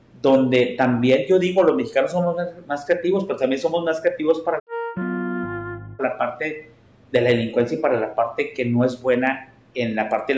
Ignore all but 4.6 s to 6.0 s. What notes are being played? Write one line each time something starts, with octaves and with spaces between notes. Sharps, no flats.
A#4
F#3 B3 F4
G#1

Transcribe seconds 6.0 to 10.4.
la parte de la delincuencia y para la parte que no es buena en la parte de